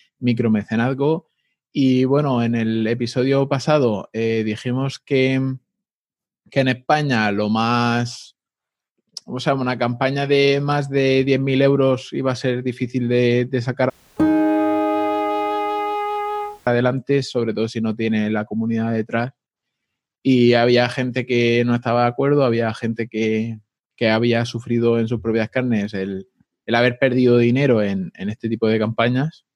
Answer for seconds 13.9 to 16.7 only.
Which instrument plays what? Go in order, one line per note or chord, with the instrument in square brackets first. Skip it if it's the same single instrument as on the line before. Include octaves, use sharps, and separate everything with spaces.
[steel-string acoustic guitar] D#4 [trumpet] G#4